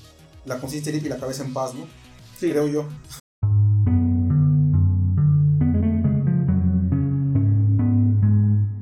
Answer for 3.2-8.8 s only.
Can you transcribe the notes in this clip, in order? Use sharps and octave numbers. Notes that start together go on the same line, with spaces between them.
G#2
F#2 B3
D3
F#2
D3
F2 B3
G#3
A3
C#3 G#3
F3
F2 F#3
C#3 C#4
G#2 C#4
G#2 B3
G#2 G#3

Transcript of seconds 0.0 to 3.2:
la conciencia limpia y la cabeza en paz, ¿no? Sí, Creo yo.